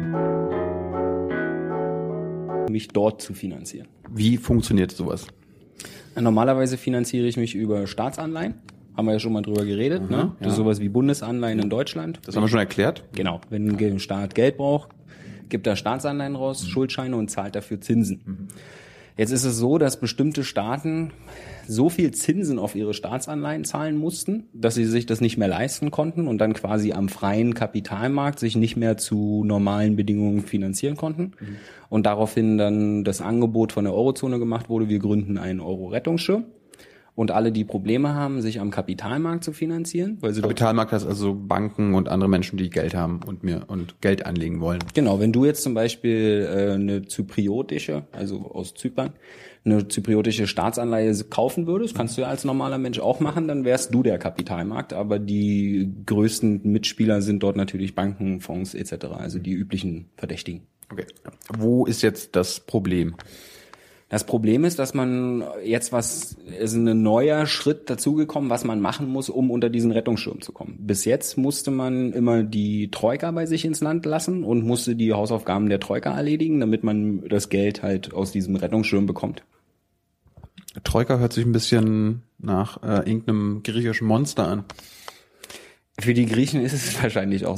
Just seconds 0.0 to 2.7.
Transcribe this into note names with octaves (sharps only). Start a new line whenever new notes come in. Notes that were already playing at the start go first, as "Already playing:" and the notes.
Already playing: E2 E3
C#4 F#4 A4
F2 F3 G#3
C#4 F#4 A4
E2 E3 G#3
C#4 F#4 A4
G#3
C#4 F#4 A4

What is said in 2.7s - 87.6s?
mich dort zu finanzieren. Wie funktioniert sowas? Normalerweise finanziere ich mich über Staatsanleihen. Haben wir ja schon mal drüber geredet. ne? Das ist sowas wie Bundesanleihen in Deutschland. Das haben wir schon erklärt. Genau, wenn ein Staat Geld braucht, gibt er Staatsanleihen raus, Schuldscheine und zahlt dafür Zinsen. Jetzt ist es so, dass bestimmte Staaten so viel Zinsen auf ihre Staatsanleihen zahlen mussten, dass sie sich das nicht mehr leisten konnten und dann quasi am freien Kapitalmarkt sich nicht mehr zu normalen Bedingungen finanzieren konnten. Und daraufhin dann das Angebot von der Eurozone gemacht wurde, wir gründen einen Euro-Rettungsschirm. Und alle, die Probleme haben, sich am Kapitalmarkt zu finanzieren, weil sie Kapitalmarkt heißt also Banken und andere Menschen, die Geld haben und mir und Geld anlegen wollen. Genau, wenn du jetzt zum Beispiel äh, eine zypriotische, also aus Zypern, eine zypriotische Staatsanleihe kaufen würdest, kannst du ja als normaler Mensch auch machen, dann wärst du der Kapitalmarkt, aber die größten Mitspieler sind dort natürlich Banken, Fonds etc., also die üblichen Verdächtigen. Okay. Wo ist jetzt das Problem? Das Problem ist, dass man jetzt was, ist ein neuer Schritt dazugekommen, was man machen muss, um unter diesen Rettungsschirm zu kommen. Bis jetzt musste man immer die Troika bei sich ins Land lassen und musste die Hausaufgaben der Troika erledigen, damit man das Geld halt aus diesem Rettungsschirm bekommt. Troika hört sich ein bisschen nach äh, irgendeinem griechischen Monster an. Für die Griechen ist es wahrscheinlich auch